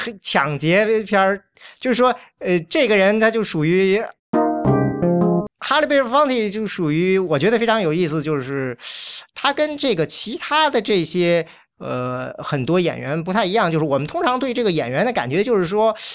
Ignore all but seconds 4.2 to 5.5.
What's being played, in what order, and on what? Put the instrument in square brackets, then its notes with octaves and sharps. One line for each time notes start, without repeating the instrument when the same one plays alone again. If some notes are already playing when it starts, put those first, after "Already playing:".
[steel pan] A#3 D#4 F4
[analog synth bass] C2 [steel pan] C#3 G#3 G4
[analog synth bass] F3
[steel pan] G#3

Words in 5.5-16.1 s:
哈利·贝尔方蒂就属于我觉得非常有意思，就是他跟这个其他的这些呃很多演员不太一样，就是我们通常对这个演员的感觉就是说